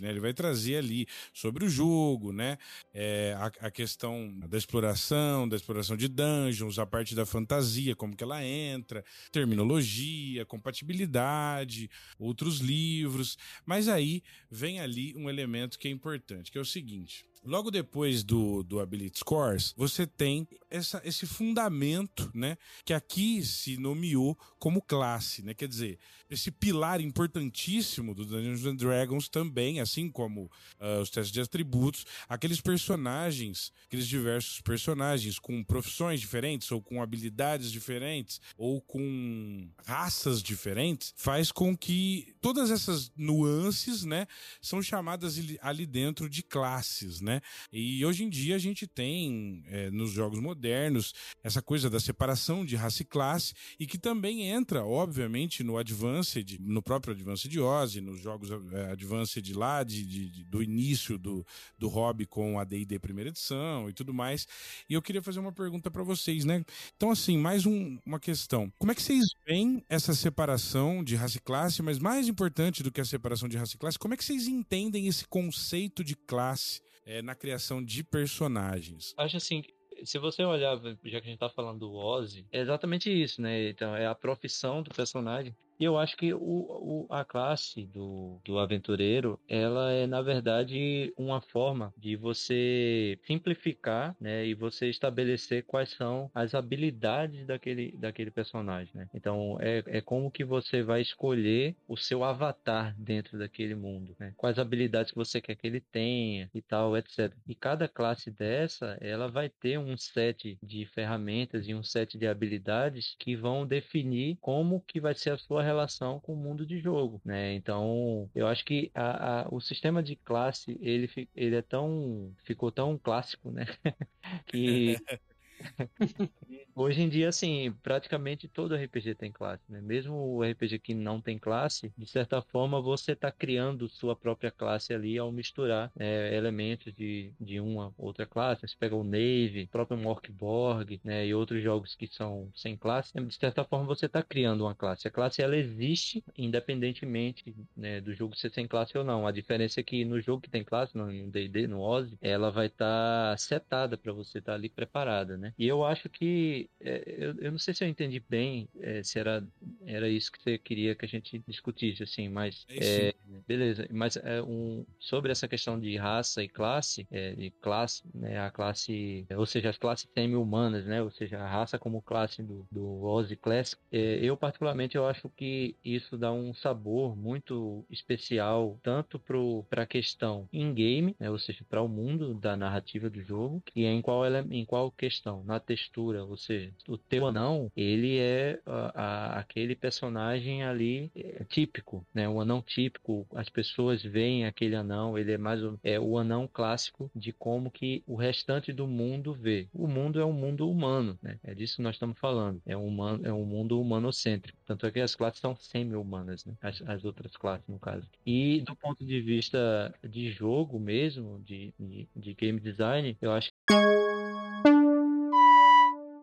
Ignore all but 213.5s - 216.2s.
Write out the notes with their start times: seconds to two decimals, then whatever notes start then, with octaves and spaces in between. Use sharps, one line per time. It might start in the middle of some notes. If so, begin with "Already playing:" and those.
213.68 G#3 C#6 G#6
214.65 D4
215.34 B5